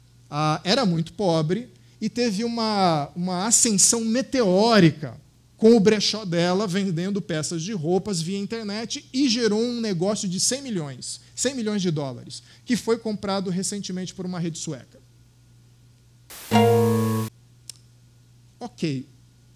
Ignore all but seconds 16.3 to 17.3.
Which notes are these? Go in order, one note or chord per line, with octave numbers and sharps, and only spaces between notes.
A2 A#4 F5